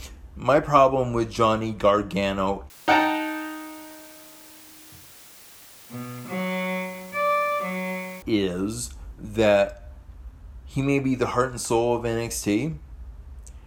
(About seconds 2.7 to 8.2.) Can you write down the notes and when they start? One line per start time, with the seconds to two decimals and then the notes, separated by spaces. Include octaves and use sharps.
2.88 D#4 F#5 G5 A5 A#5
5.91 B2
6.28 F#3
7.13 D5
7.64 F#3